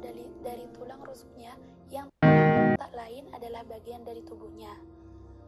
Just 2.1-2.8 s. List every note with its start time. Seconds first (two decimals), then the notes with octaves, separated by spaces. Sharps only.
2.22 B2 D#3 G#3 D#4 F#4
2.55 B2 G#3 D#4 F#4